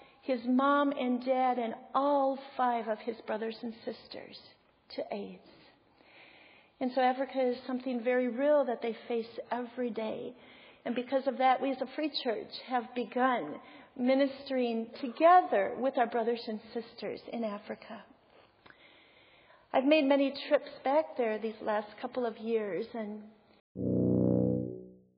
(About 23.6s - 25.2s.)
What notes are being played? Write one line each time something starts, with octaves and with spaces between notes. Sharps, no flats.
B1 F#2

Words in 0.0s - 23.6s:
his mom and dad and all five of his brothers and sisters to AIDS. And so Africa is something very real that they face every day. And because of that, we as a free church have begun ministering together with our brothers and sisters in Africa. I've made many trips back there these last couple of years, and